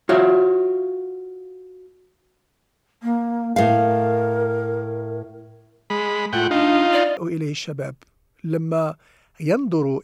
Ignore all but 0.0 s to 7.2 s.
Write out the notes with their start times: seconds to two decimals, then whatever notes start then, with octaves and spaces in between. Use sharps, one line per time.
0.09 F4 F#4 C#5 E5
3.03 A#3
3.56 A2 A#4 F5
5.90 G#3 B5
6.33 A2 F4 F#5 G5
6.51 D4 D#4 F4
6.93 D5